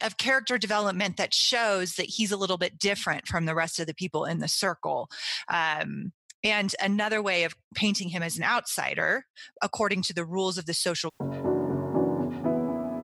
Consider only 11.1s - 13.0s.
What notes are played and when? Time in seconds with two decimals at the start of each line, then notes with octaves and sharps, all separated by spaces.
11.20 F#1
11.44 F#2 E3 D4 F#4
11.70 F#1
11.94 F#2 E3 D4 F#4
12.19 E2
12.43 E3 B3 E4
12.68 E2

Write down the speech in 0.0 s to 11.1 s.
of character development that shows that he's a little bit different from the rest of the people in the circle. Um, and another way of painting him as an outsider according to the rules of the social